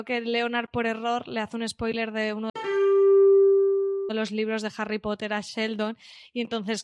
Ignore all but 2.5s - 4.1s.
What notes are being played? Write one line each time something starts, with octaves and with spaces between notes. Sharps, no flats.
A4
G4